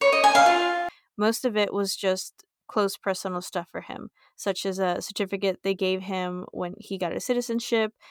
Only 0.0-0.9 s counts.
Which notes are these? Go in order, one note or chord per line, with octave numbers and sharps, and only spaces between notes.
C#5
D#5
G#5
F5
F4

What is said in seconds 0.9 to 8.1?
Most of it was just close personal stuff for him, such as a certificate they gave him when he got his citizenship,